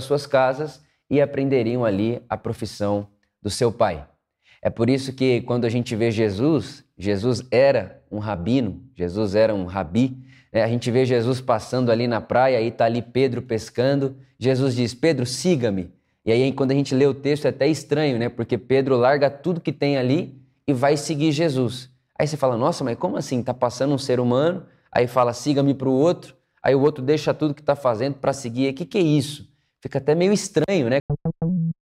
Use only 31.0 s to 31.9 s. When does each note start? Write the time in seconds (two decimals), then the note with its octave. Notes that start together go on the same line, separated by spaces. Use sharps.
31.10 D3
31.25 E3
31.42 E3
31.49 F#3
31.57 E3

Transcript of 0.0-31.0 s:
suas casas e aprenderiam ali a profissão do seu pai. É por isso que quando a gente vê Jesus, Jesus era um rabino, Jesus era um rabi. Né? A gente vê Jesus passando ali na praia, aí está ali Pedro pescando. Jesus diz: Pedro, siga-me. E aí, quando a gente lê o texto, é até estranho, né? Porque Pedro larga tudo que tem ali e vai seguir Jesus. Aí você fala: Nossa, mas como assim? Está passando um ser humano, aí fala: siga-me para o outro. Aí o outro deixa tudo que está fazendo para seguir. O que, que é isso? Fica até meio estranho, né?